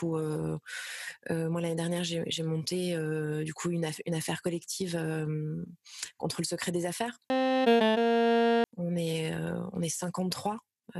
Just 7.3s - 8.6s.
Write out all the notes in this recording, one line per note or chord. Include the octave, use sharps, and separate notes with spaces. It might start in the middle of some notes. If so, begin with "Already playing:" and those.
Already playing: C4
A#3
A3
A#3